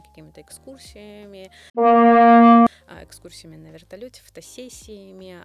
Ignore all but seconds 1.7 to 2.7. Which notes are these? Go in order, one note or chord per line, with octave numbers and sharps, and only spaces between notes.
A#3